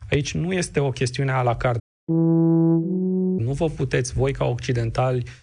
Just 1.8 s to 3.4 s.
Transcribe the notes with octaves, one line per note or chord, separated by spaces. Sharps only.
E3
F#3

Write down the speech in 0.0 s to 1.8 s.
Aici nu este o chestiune a la card.